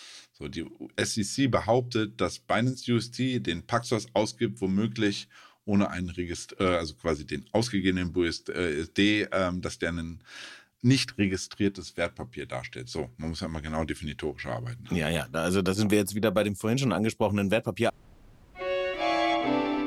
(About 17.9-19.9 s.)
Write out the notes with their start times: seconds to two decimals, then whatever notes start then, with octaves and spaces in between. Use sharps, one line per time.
18.57 F#4 C#5
18.96 E4 D5 F5 G#5 C#6
19.42 C3 B3 C4 D4 G4 A4